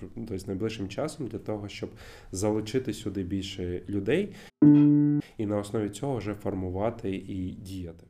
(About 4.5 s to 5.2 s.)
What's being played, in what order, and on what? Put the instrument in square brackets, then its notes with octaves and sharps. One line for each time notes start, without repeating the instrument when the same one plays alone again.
[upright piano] D3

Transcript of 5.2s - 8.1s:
і на основі цього вже формувати і діяти.